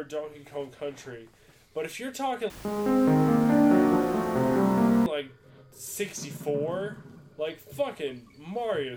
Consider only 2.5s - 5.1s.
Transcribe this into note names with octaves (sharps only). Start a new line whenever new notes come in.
G#3
C4
D#3
A#3
D4
F#3
F3
A3
C3
G3
A#3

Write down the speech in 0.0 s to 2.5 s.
Donkey Kong Country. But if you're talking